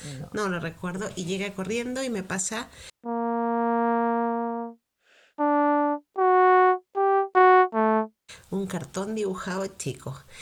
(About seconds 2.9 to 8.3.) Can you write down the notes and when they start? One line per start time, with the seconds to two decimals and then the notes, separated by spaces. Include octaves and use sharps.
3.06 A#3
5.40 D4
6.18 F#4
6.96 G4
7.35 F#4
7.74 A3